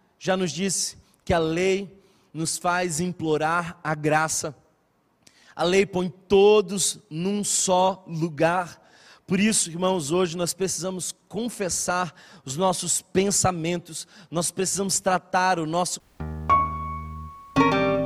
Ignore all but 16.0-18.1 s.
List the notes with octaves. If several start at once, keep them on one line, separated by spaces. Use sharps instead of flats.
D#2
C#6
A1 D#3 C4 C#4 A#4
G3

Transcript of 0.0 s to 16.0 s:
já nos disse que a lei nos faz implorar a graça. A lei põe todos num só lugar. Por isso, irmãos, hoje nós precisamos confessar os nossos pensamentos, nós precisamos tratar o nosso